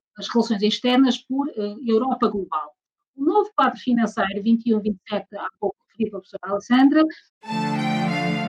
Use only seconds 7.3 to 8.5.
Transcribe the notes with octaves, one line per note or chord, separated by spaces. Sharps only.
D3 F3 A3 A5
G5
F5